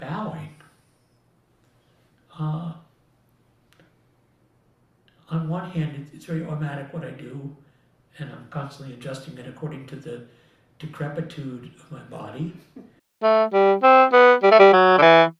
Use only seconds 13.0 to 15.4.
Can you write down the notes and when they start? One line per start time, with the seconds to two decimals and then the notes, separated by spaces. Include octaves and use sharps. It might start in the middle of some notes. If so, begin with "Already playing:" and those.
13.23 A3
13.53 G3
13.83 C4
14.13 B3
14.43 G3
14.52 A3
14.59 G3
14.73 F#3
14.98 D3
15.02 E3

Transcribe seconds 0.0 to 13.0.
bowing, uh, on one hand, it's, very automatic what I do, and I'm constantly adjusting it according to the decrepitude of my body.